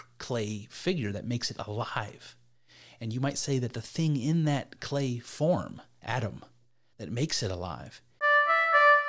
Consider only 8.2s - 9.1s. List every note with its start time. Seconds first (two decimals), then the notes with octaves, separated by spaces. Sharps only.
8.22 D5
8.48 E5
8.74 D5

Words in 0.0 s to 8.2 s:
clay figure that makes it alive. And you might say that the thing in that clay form, Adam, that makes it alive,